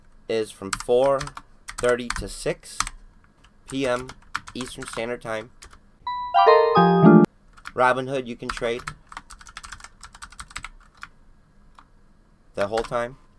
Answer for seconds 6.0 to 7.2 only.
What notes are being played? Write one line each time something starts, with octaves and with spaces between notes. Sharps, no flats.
B5
F5 G5 B5 D6
A4 A#4 D#5 A#5 C6
F3 G4 G#5 D#6
E3 F3 G#3 A3 D4 F4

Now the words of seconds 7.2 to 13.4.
Robinhood, you can trade the whole time.